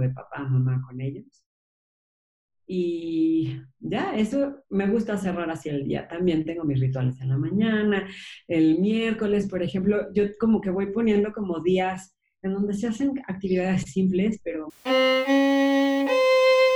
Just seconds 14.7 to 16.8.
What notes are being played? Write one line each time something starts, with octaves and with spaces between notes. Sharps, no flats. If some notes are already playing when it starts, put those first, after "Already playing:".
C4
C#4
C5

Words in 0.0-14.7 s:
de papá, mamá con ellos. Y ya, eso me gusta cerrar así el día. También tengo mis rituales en la mañana, el miércoles, por ejemplo, yo como que voy poniendo como días en donde se hacen actividades simples, pero